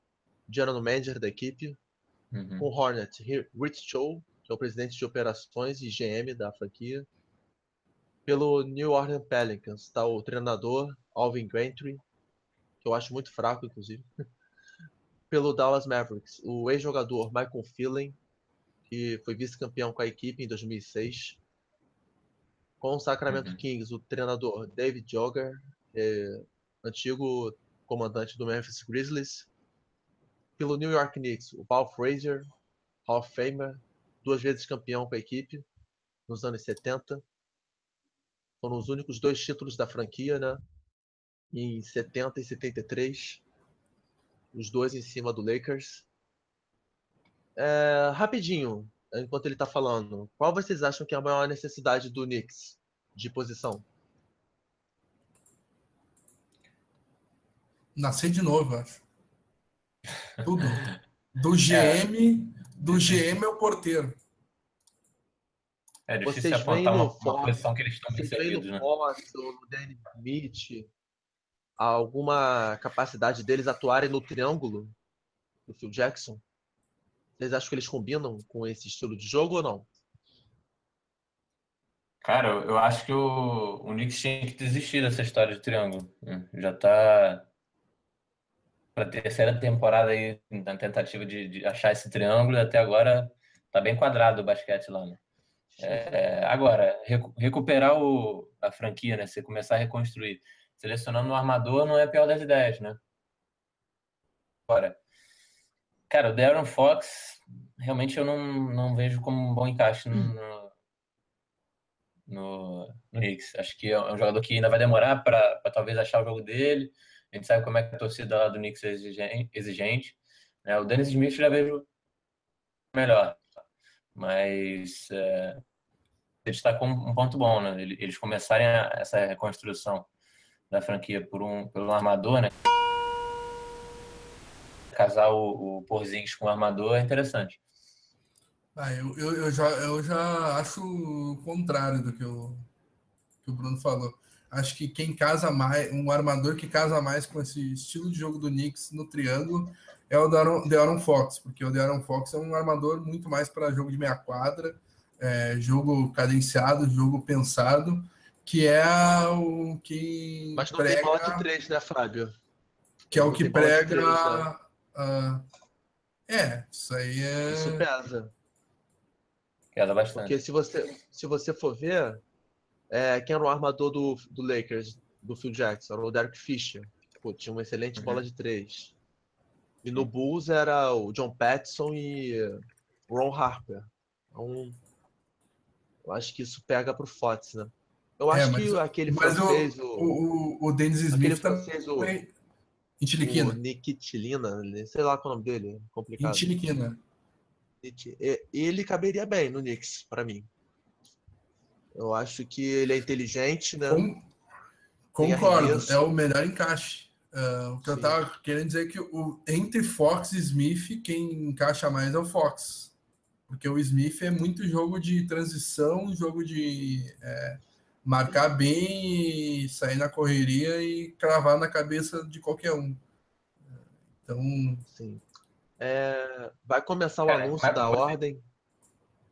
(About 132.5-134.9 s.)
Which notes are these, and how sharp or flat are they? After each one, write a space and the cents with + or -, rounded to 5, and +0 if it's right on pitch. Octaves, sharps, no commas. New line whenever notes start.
A#4 +40